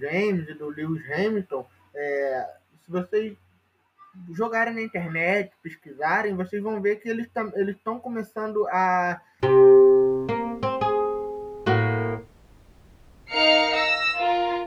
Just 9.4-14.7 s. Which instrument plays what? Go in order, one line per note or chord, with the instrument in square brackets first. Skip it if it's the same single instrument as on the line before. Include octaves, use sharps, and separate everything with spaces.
[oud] C3 G4
A#3
C4
G#4
A2 A#3 F#4
[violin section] D#4 A#4 F5 F6 C7 C#7
E6 A#6
F4 A#4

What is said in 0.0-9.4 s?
James e do Lewis Hamilton. É, se vocês jogarem na internet, pesquisarem, vocês vão ver que eles estão começando a,